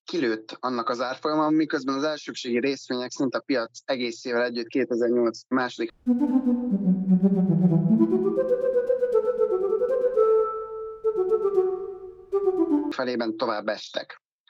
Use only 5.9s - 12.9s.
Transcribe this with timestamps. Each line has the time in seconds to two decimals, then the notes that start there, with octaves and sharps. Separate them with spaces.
6.06 B3
6.19 D4
6.28 B3
6.32 C4
6.45 B3
6.70 G3
6.83 F#3
7.08 F#3
7.21 G3
7.34 F#3
7.47 E3
7.60 F#3
7.69 E3
7.89 A3
7.98 E4
8.11 F#4
8.23 G4
8.36 C5
8.49 B4
8.62 C5
8.74 B4
8.87 C5
9.00 B4
9.13 A4
9.25 B4
9.39 A4
9.51 F#4
9.61 G4
9.70 A4
9.80 B4
9.89 C5
10.02 B4
10.15 A4
11.04 A4
11.17 F#4
11.30 A4
11.43 G4
11.55 F#4
12.32 G4
12.44 F#4
12.57 E4
12.70 D4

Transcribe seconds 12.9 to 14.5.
felében tovább estek.